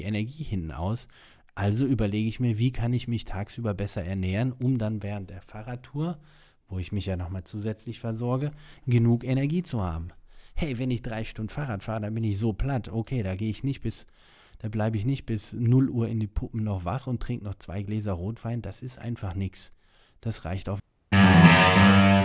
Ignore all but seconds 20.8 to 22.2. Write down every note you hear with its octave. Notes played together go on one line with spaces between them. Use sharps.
G2
F#2
E2
F#2
G2